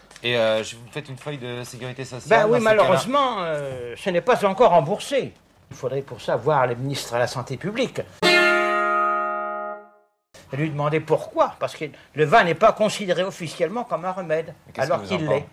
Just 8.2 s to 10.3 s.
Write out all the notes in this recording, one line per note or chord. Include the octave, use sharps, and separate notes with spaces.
G#3 F4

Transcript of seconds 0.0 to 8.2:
Et euh, je vous faites une feuille de sécurité sociale Ben oui, malheureusement, euh, ce n'est pas encore remboursé. Il faudrait pour ça voir le ministre de la Santé publique